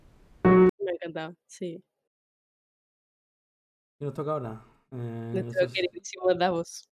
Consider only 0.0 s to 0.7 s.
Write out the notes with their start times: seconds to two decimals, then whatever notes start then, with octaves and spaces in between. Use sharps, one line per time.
0.45 F#3 F#4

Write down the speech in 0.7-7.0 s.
Me ha encantado. Sí. Y nos toca ahora. Eh, Nuestro queridísimo Davos.